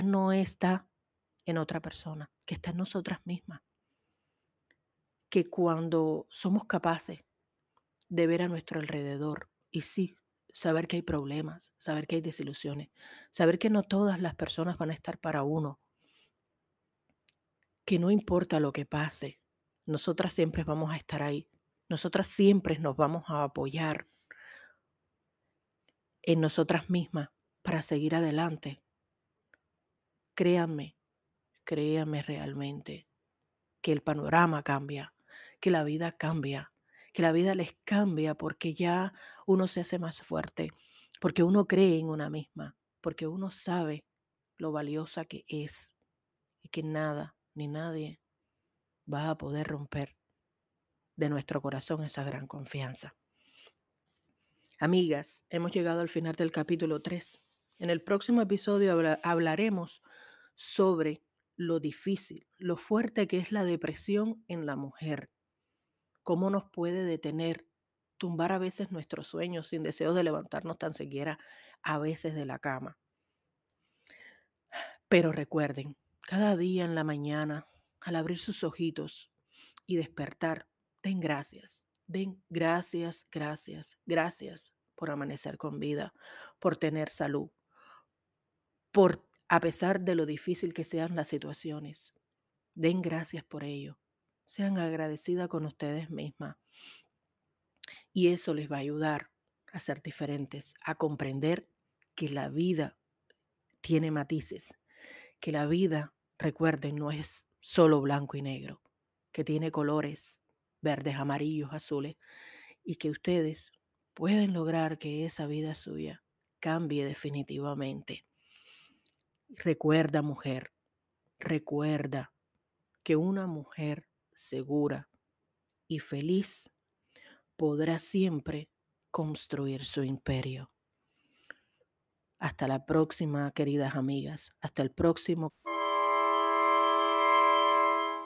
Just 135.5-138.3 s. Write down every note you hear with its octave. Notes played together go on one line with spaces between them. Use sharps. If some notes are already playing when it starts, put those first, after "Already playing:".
E4 G#4 D5 C6